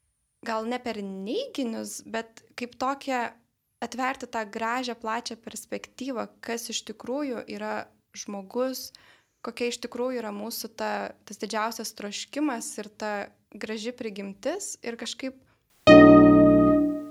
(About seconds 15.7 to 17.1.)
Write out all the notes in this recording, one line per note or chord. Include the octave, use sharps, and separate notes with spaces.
B1 F#3 A3 D4 E4 D#5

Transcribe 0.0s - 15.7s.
gal ne per neiginius, bet kaip tokią atverti tą gražią, plačią perspektyvą, kas iš tikrųjų yra žmogus, kokia iš tikrųjų yra mūsų ta, tas didžiausias troškimas ir ta graži prigimtis ir kažkaip